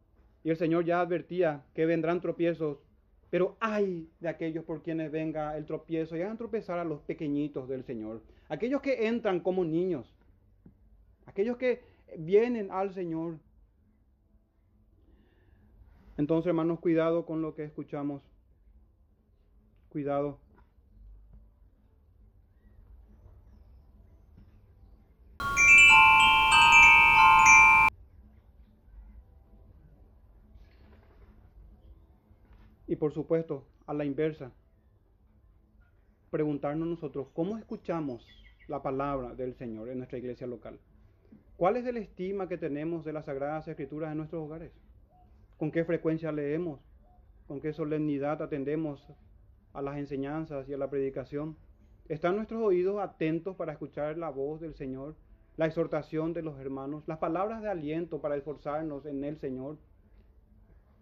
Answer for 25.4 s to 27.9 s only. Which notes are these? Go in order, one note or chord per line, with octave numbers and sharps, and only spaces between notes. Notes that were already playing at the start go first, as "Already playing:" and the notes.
Already playing: C#6 F6
C7 D7
D7 E7
E7 F#7
A5 C6 F6 D#7 F7
F7 G7
A#5 D#6 G6 E7 F#7
D#7 F7
D7 E7
C#7 D#7
A5 C6 F6
D#7
C7 D7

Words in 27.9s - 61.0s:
Y por supuesto, a la inversa, preguntarnos nosotros cómo escuchamos la palabra del Señor en nuestra iglesia local. ¿Cuál es el estima que tenemos de las Sagradas Escrituras en nuestros hogares? ¿Con qué frecuencia leemos? ¿Con qué solemnidad atendemos a las enseñanzas y a la predicación? ¿Están nuestros oídos atentos para escuchar la voz del Señor, la exhortación de los hermanos, las palabras de aliento para esforzarnos en el Señor?